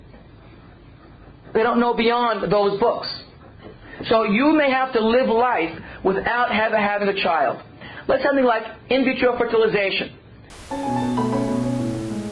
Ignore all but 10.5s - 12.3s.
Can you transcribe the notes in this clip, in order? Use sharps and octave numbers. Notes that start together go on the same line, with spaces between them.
C#4 A5
B2 G#5
A5
B2
A3 B5
C#4 B5
B2
C#4
A2
A2
G#3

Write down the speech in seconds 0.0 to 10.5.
They don't know beyond those books. So you may have to live life without ever having a child. Let's something like in vitro fertilization.